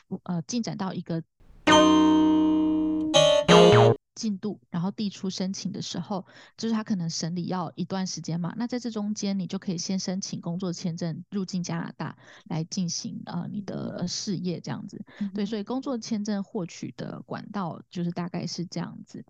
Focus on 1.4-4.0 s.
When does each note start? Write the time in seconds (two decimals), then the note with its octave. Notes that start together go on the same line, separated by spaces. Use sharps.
1.67 F#2 D#4 C6
3.14 C#4 D4 D#5
3.49 C#3 F3 G#3 A#3
3.72 A#2